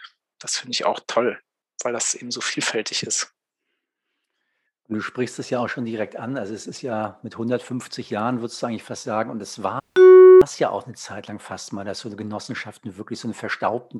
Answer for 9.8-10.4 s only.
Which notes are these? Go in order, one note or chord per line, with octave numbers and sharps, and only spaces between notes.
F#4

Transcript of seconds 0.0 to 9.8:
Das finde ich auch toll, weil das eben so vielfältig ist. Und du sprichst es ja auch schon direkt an. Also es ist ja mit 150 Jahren, würdest du eigentlich fast sagen, und es war